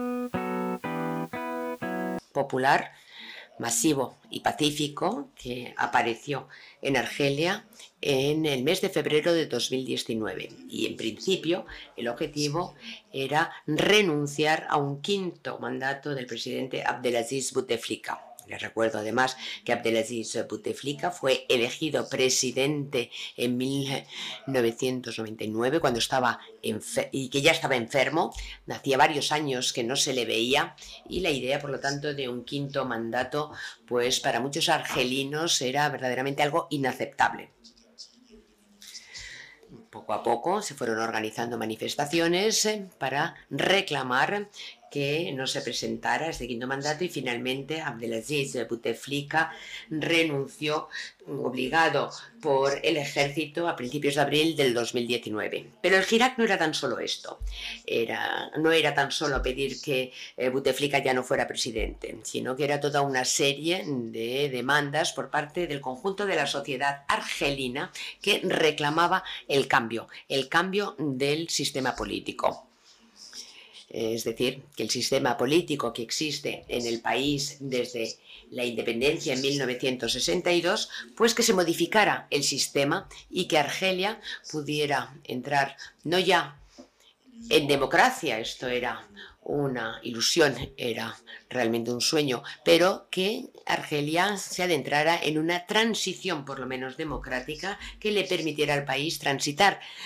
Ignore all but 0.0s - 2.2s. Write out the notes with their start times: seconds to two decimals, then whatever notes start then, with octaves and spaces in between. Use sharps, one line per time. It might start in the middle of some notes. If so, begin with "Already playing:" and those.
Already playing: B3
0.34 F#3 B3 F#4 A4
0.84 E3 B3 D4 G4 B4
1.33 B3 E4 B4
1.82 F#3 B3 E4